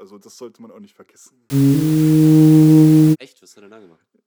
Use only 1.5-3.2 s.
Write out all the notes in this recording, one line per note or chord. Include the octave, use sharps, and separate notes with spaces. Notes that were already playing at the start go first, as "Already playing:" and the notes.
Already playing: C#3
D#3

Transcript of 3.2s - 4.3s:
Echt, was hat er da gemacht?